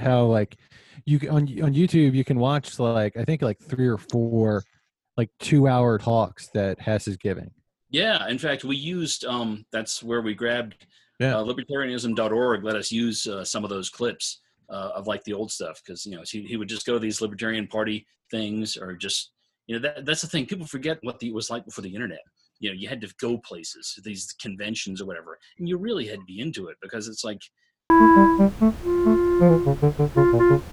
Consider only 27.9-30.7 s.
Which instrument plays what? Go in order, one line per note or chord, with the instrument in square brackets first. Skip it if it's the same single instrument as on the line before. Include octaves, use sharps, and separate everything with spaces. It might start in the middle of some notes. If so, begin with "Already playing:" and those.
Already playing: [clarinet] E4
[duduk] A3
G3
G3
A3
[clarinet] F4
[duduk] A3
F3
E3
C#3
D3
D3
[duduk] C#3 [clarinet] F4
[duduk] A#2
[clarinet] F4
[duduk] C#3